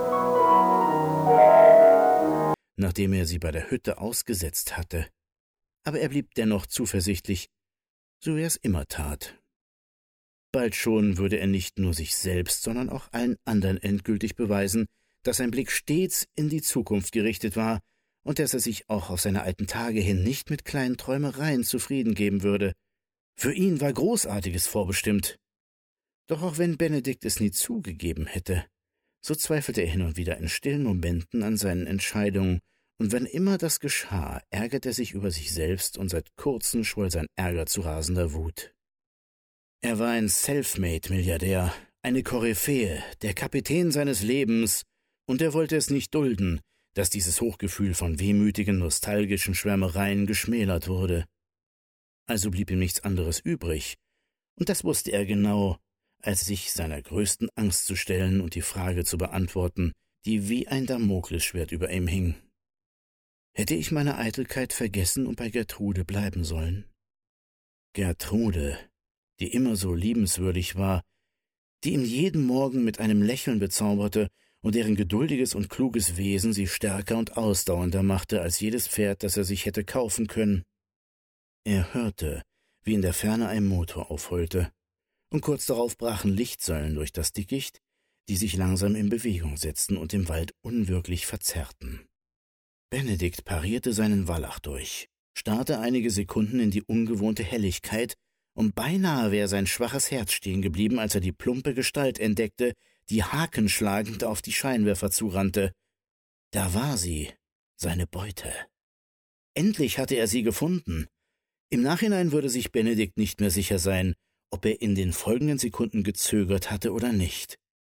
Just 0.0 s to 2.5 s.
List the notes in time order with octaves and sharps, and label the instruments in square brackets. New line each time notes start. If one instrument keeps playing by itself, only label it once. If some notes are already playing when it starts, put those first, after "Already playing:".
Already playing: [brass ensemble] B2 F#3 B3 E4 B4
[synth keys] C#6
[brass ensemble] F#3 B3 E4 A#4 [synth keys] B5
[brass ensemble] F#2 D#3 F#3 [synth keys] A#5
[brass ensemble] E3 G#3 C#4 F#4 A#4 [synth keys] F#5
[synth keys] D#5
E5
[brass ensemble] C#2 C#3 G#3 D#4 F#4
D#2 D#3 G#3 D#4